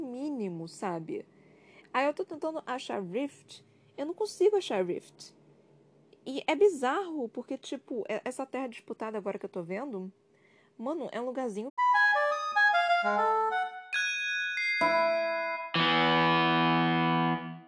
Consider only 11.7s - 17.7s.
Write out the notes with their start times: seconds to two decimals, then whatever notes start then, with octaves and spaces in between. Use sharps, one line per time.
11.78 B5
11.94 G#5
12.15 D5
12.31 D#6
12.56 G#5
12.73 F5
12.89 F5
13.04 G#3
13.18 A4
13.51 F#5
13.93 F#6 G#6 D#7
14.57 C7
14.81 E4
15.75 E3 B3